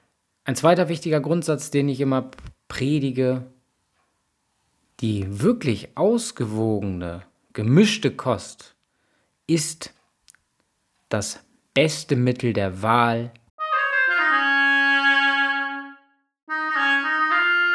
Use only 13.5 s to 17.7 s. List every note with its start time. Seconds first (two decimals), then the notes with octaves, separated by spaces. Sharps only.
13.60 D#5
13.73 C5
13.78 C#5
13.92 C5
14.09 F4
14.19 D#4
14.32 C#4
16.50 D#4
16.70 D#4
16.77 C#4
17.04 D#4
17.20 D#4
17.31 F4